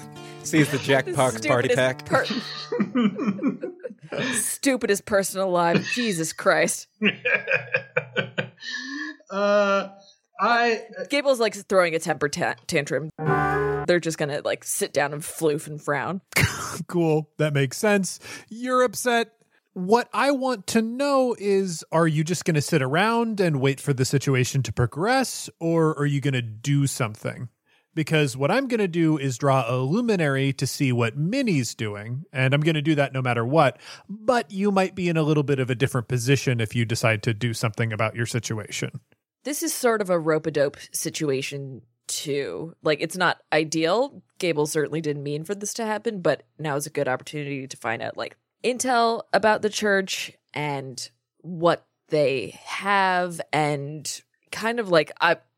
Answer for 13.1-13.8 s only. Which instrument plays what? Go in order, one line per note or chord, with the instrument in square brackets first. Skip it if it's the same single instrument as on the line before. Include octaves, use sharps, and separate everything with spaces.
[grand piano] D#3
[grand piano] D2 D3 [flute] G4
[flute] G#4